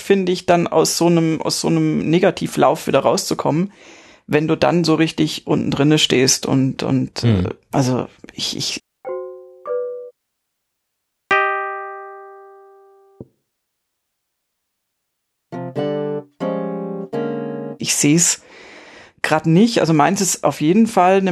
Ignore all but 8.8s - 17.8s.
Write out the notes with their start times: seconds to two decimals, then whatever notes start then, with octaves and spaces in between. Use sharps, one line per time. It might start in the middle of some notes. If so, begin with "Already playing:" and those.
9.05 F#4 C5 G5
9.66 B4 D5 D6
11.31 G4 D#5
15.52 C3 F3
15.76 D3 G3 A4 D5 F#5
16.40 F3 G3 G#3 C#4
17.13 D3 G#3 A#3 C#4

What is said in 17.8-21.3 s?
ich sehe es gerade nicht. Also Mainz ist auf jeden Fall eine